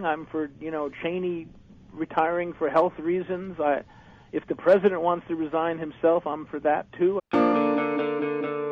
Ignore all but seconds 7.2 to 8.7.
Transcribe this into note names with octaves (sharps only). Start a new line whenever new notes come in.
F3 A#3 D4
D3
D3
D3
D3
D3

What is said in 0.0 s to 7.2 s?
I'm for you know Cheney retiring for health reasons. I, if the president wants to resign himself, I'm for that too.